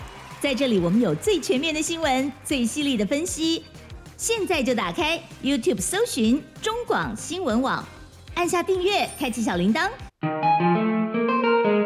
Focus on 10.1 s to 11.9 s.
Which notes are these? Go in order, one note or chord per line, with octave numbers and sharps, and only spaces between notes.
D#3
G#5
F3
A3
A#3
C5
A#4
G#3